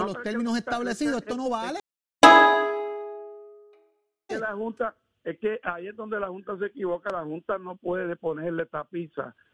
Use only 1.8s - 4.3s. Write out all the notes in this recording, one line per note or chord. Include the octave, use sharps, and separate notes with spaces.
E4 G#4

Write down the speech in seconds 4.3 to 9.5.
que la Junta, es que ahí es donde la Junta se equivoca. La Junta no puede ponerle tapiza